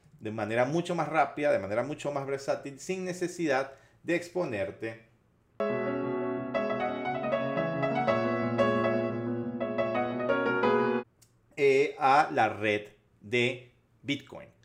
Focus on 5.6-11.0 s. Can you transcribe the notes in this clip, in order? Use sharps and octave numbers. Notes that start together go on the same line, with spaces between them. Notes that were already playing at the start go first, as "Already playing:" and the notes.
Already playing: G#3 C#5 E5
B2
C#4
B2
C#4
B2
G#3 C#5 E5
B2 E5
D#5 F#5
C#4
C#3 F#5
E5
A#3 D#5
C#5 E5
C#3
E3 C#5 E5
C#3
E5
A#3 F#5
A#2 C#5 E5
B3
A#2
G#3 C#5 E5
A#2
C#5 E5
B3
A#2
B3
A#2
G#3 C#5 E5
A#2 C#5 E5
B3 D#5 F#5
B2
D#5
C#4 A#4 C#5
B2 A#4
A#3 G#4 B4
B2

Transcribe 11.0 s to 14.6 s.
eh, a la red de Bitcoin.